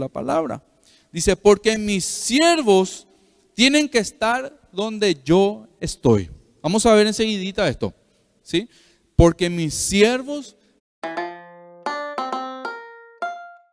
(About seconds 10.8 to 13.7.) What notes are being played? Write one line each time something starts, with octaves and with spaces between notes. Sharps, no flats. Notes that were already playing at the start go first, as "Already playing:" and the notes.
E3
F3
D4
C4
C4
A#4
F5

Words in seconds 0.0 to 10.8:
la palabra. Dice, porque mis siervos tienen que estar donde yo estoy. Vamos a ver enseguidita esto. ¿Sí? porque mis siervos